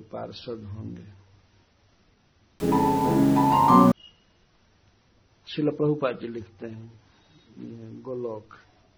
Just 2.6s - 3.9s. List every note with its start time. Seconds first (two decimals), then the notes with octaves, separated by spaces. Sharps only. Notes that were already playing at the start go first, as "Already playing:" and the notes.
Already playing: F2 C#3 E3 G#3
2.72 A5 B5
3.04 C#2 C#3 E3
3.36 A5 B5
3.52 A#5 C6
3.68 B2 F#3 B3 C6 D6